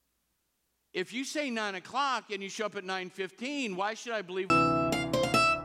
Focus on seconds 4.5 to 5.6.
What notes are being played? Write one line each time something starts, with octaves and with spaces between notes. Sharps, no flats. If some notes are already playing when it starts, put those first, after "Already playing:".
Already playing: D2 C3 E3 E5
F5
C5
F5
E5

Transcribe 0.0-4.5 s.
If you say 9 o'clock and you show up at 9.15, why should I believe